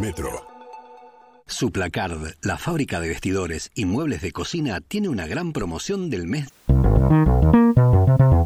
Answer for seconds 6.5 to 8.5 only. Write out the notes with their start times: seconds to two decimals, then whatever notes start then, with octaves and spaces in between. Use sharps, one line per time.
6.69 C2
6.84 G#1
6.96 C2
7.10 D#3
7.26 B1
7.42 D#2
7.53 A#3
7.77 B2
7.93 F#2
8.07 C3
8.19 C3
8.31 E2